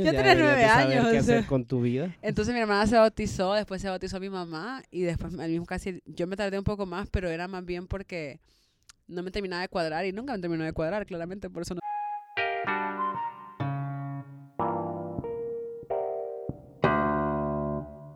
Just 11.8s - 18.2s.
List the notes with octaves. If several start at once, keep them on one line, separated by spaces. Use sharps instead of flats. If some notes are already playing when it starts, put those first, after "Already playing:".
G#5
G4 A#4 D#5 F5
G3 D4 F#4 A5
C6
A#5
C#3
G2 E3 A#3 F4 A#4 A#5
A#4
G4 A#4 C5 D5 E5 F#5
D2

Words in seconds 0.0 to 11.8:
Ya, tenés nueve años. ¿Qué hacer con tu vida? Entonces mi hermana se bautizó, después se bautizó mi mamá y después al mismo casi, yo me tardé un poco más, pero era más bien porque no me terminaba de cuadrar y nunca me terminó de cuadrar, claramente, por eso no